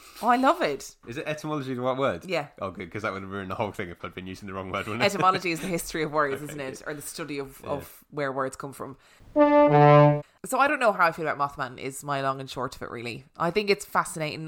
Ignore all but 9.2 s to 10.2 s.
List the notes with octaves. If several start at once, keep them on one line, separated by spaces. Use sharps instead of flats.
D4
D3